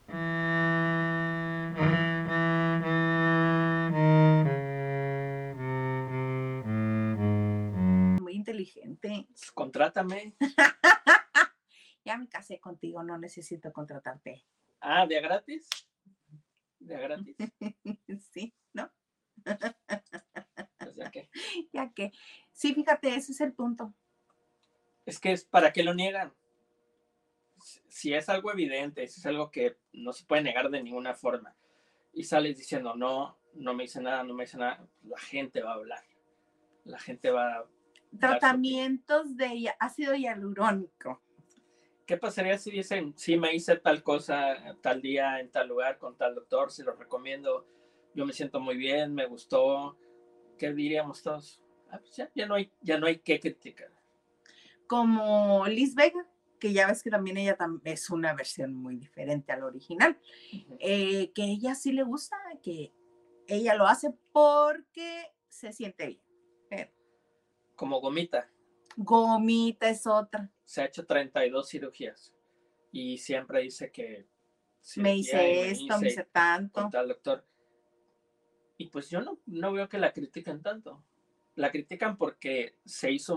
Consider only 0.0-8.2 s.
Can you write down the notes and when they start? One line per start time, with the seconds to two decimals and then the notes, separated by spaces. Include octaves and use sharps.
0.11 E3
1.75 E3
2.29 E3
2.84 E3
3.93 D#3
4.47 C#3
5.56 C3
6.11 C3
6.65 A2
7.19 G#2
7.74 F#2